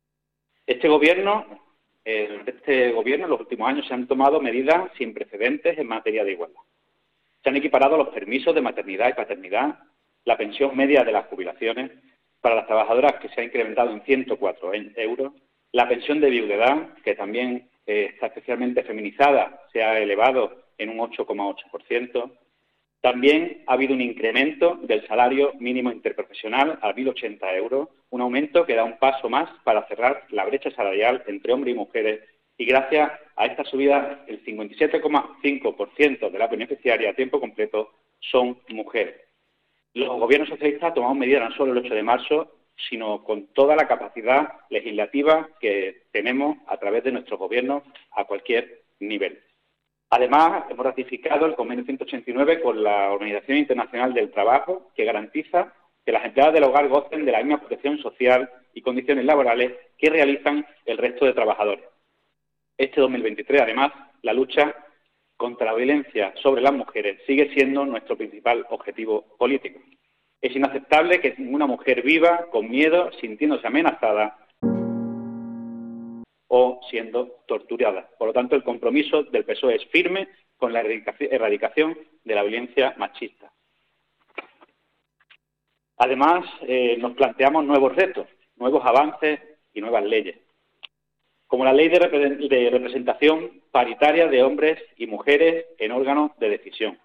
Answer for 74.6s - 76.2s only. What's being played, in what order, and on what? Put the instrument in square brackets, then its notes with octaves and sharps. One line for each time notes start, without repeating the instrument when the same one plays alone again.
[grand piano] A#2 G3 A#3 C#4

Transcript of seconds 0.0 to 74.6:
Este gobierno, este gobierno en los últimos años se han tomado medidas sin precedentes en materia de igualdad. Se han equiparado los permisos de maternidad y paternidad, la pensión media de las jubilaciones para las trabajadoras que se ha incrementado en 104 euros, la pensión de viudedad, que también eh, está especialmente feminizada, se ha elevado en un 8,8%, también ha habido un incremento del salario mínimo interprofesional a 1.080 euros, un aumento que da un paso más para cerrar la brecha salarial entre hombres y mujeres y gracias a esta subida el 57,5% de la beneficiaria a tiempo completo son mujeres. Los gobiernos socialistas tomado medidas no solo el 8 de marzo, sino con toda la capacidad legislativa que tenemos a través de nuestros gobiernos a cualquier nivel. Además, hemos ratificado el convenio 189 con la Organización Internacional del Trabajo, que garantiza que las empleadas del hogar gocen de la misma protección social y condiciones laborales que realizan el resto de trabajadores. Este 2023, además, la lucha contra la violencia sobre las mujeres sigue siendo nuestro principal objetivo político. Es inaceptable que ninguna mujer viva con miedo, sintiéndose amenazada